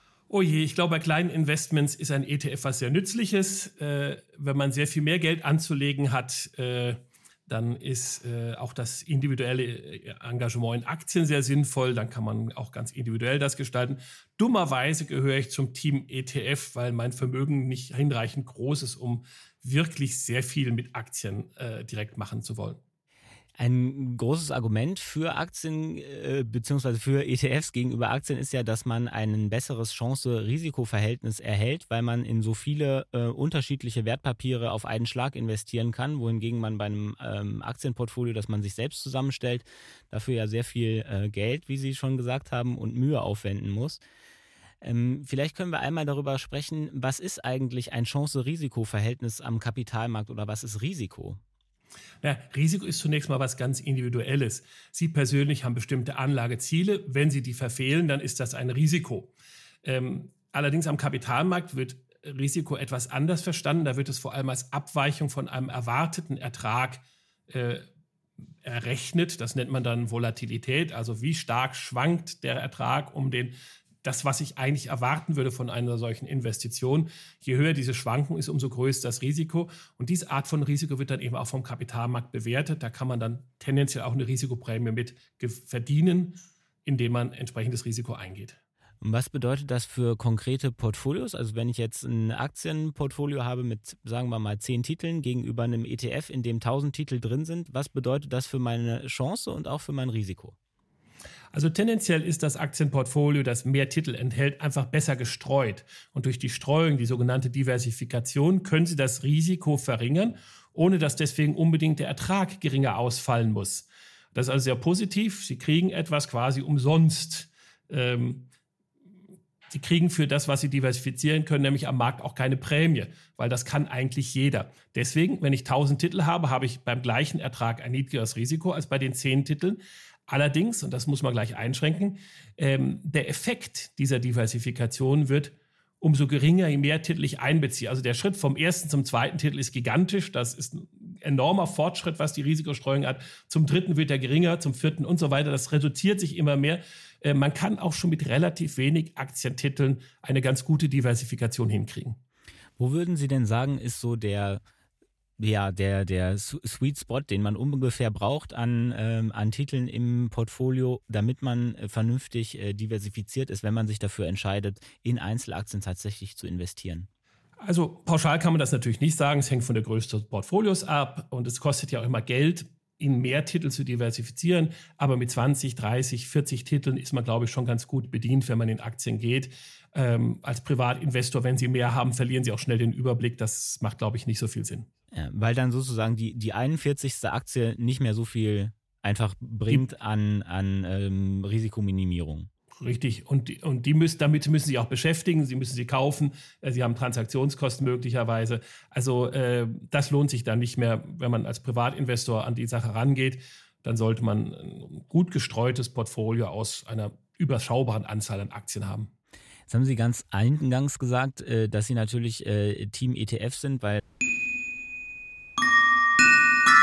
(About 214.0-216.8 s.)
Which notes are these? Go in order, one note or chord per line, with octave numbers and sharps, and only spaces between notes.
D#7
D6 A#6
F#6 A#6 D#7 E7
D6 E6 F6 A6 B6